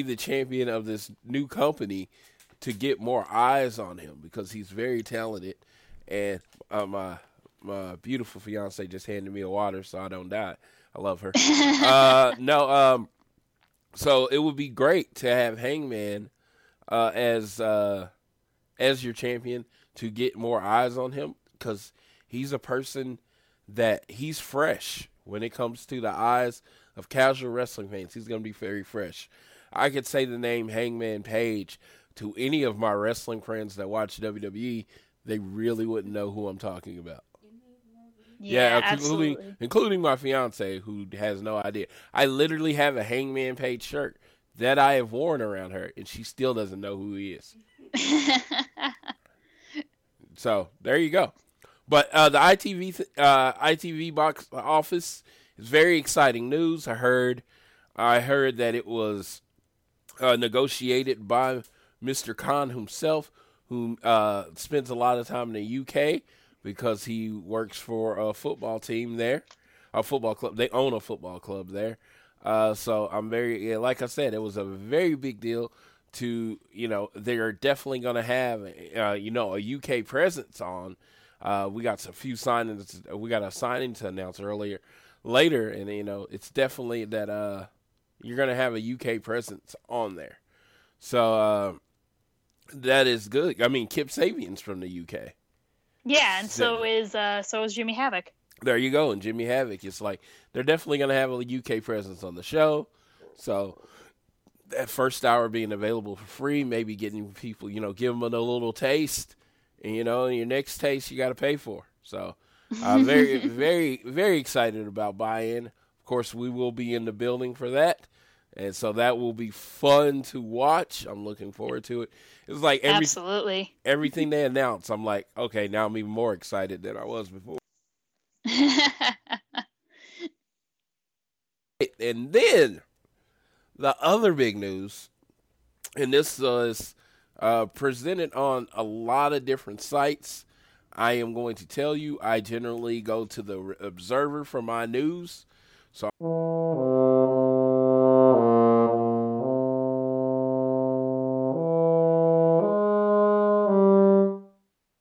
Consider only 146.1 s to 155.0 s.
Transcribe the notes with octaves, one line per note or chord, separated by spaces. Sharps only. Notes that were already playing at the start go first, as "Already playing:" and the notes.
E3
C3
C3
A#2
A#2
C3
E3
G#3
G3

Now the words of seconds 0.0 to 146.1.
the champion of this new company to get more eyes on him because he's very talented. And uh, my my beautiful fiance just handed me a water so I don't die. I love her. uh, no, um, so it would be great to have Hangman uh, as uh, as your champion to get more eyes on him because he's a person that he's fresh when it comes to the eyes of casual wrestling fans. He's going to be very fresh. I could say the name Hangman Page to any of my wrestling friends that watch WWE, they really wouldn't know who I'm talking about. Yeah, Yeah, including absolutely. including my fiance who has no idea. I literally have a Hangman Page shirt that I have worn around her, and she still doesn't know who he is. so there you go. But uh, the ITV th- uh, ITV box office is very exciting news. I heard I heard that it was uh, negotiated by Mr. Khan himself, who uh, spends a lot of time in the UK because he works for a football team there, a football club. They own a football club there. Uh, so I'm very, yeah, like I said, it was a very big deal to, you know, they're definitely going to have, uh, you know, a UK presence on. Uh, we got some few signings. We got a signing to announce earlier, later, and you know, it's definitely that uh, you're going to have a UK presence on there. So uh, that is good. I mean, Kip Sabian's from the UK. Yeah, and so is uh, so is Jimmy Havoc. There you go. And Jimmy Havoc. It's like they're definitely going to have a UK presence on the show. So that first hour being available for free, maybe getting people, you know, give them a little taste, and you know, your next taste you got to pay for. So I'm very, very, very excited about buy-in. Of course, we will be in the building for that. And so that will be fun to watch. I'm looking forward to it. It's like every Absolutely. everything they announce, I'm like, okay, now I'm even more excited than I was before. And then the other big news, and this was uh, presented on a lot of different sites. I am going to tell you, I generally go to the Observer for my news. So